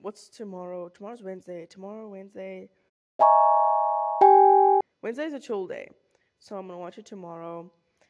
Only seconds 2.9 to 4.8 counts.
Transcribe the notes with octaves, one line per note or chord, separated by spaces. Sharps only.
D#5 E5 G#5 A#5 C#6
G4 G5 G#5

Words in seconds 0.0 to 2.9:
What's tomorrow? Tomorrow's Wednesday. Tomorrow Wednesday.